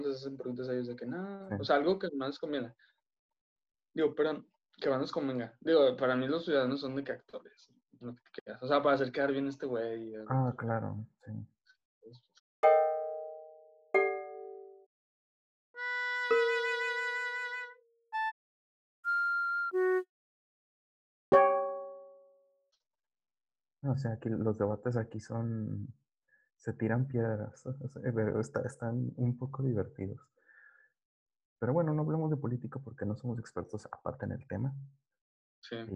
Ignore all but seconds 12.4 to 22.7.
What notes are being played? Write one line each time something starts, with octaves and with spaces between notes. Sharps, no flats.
A4 A#4 C#5 D#5 F#5 G5
G4 A4 D5 F#5
B4
A#4
A5
F6
F#4
G4 C#5 G5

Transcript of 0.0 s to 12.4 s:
les hacen preguntas a ellos de que nada, o sea, algo que no les conviene. Digo, pero que más les convenga. Digo, para mí los ciudadanos son de que actores, o sea, para hacer quedar bien este güey. Ah, claro, sí.